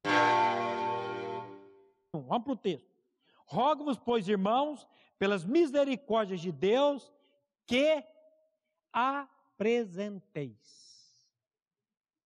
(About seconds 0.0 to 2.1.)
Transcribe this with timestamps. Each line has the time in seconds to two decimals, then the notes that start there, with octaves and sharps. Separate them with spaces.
0.05 G2 A#2